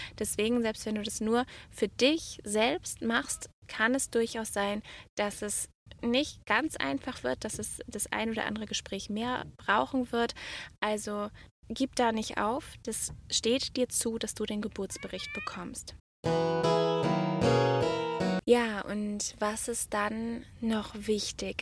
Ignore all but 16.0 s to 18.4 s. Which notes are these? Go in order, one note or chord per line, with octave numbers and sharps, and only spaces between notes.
F#2 E3 B3 F#4
E3 A#3 E4 G#4
D#3 F#3 A#3 E4
B2 A#3 C#4 G#4
E3 A#3 E4 A#4
F#3 A#3 D#4 F#4